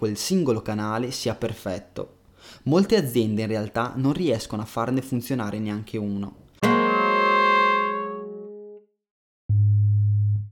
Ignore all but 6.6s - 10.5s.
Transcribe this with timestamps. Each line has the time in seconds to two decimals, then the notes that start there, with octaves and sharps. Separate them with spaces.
6.63 F#3 G#3 A#3 C5 C#5
9.50 G#2